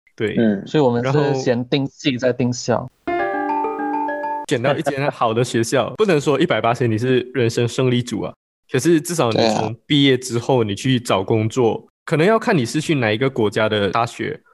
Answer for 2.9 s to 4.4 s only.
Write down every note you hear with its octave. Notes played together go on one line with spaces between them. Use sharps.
F4
G4 D5
D4
A5
A4
D4
A5
D5
A5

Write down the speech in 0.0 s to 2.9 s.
对，嗯，所以我们是先定系再定校。